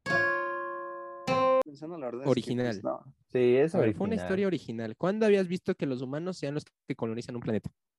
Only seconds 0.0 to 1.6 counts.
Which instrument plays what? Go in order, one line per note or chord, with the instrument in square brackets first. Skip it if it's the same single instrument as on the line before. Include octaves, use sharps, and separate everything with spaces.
[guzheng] F4 C#5
C4